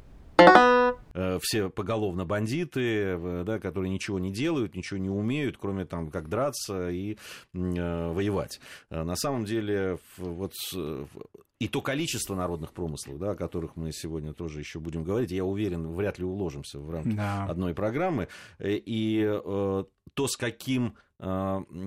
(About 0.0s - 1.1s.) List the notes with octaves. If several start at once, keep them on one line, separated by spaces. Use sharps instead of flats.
F3
F#4
B3